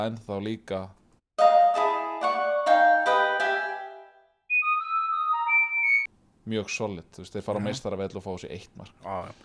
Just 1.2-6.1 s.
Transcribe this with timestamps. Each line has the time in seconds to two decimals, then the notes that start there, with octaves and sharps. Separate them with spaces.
1.38 D#5 F5 F#5 A#5
1.74 E4 G#4 A5 D#6
2.21 D5 F#5 C#6
2.66 D#4 F5 G5 G#5
3.06 G4 B4 D#5 G5
3.40 G4 E5 G5 G#5
4.50 D#7
4.62 D#6
4.79 E6
5.11 D#6
5.32 A#5
5.48 D7
5.83 C#7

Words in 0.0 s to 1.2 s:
ennþá líka